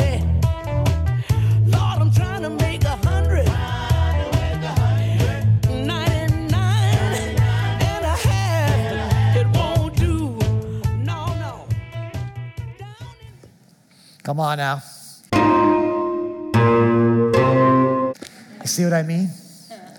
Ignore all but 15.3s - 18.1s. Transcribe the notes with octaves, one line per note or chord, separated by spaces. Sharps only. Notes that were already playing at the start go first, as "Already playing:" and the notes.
D#4 F4
A#2
C3 C4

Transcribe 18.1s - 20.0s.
You see what I mean?